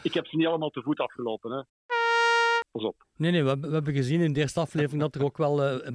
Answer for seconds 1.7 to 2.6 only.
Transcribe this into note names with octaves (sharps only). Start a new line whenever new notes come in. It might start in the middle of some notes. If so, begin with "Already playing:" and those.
A#4